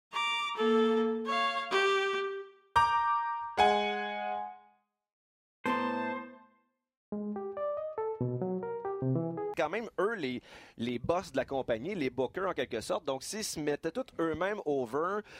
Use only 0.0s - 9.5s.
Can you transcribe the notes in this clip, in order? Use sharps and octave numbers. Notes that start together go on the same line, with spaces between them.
A#5 D6
A#3 A4
C#5 F5
G4
A#5 D6 G6
G#3 F#5 G#5
A2 B3 C5 A5 C6
G#3
G4
D5
D#5
A4
B2
F#3
A#4
G4
C3
E3
G#4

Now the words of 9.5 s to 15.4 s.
quand même eux les, les boss de la compagnie, les bookers en quelque sorte. Donc s'ils se mettaient tous eux-mêmes over,